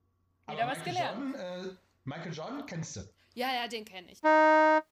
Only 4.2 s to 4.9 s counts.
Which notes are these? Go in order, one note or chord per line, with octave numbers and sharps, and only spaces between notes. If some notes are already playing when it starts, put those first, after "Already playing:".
D#4